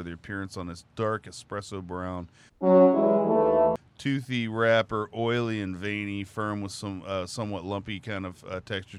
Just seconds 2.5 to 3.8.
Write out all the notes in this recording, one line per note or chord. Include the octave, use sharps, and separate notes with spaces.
F#3 C#4
E3 G3 G#3 E4
D#2 E3 A3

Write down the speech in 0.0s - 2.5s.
The appearance on this dark espresso brown,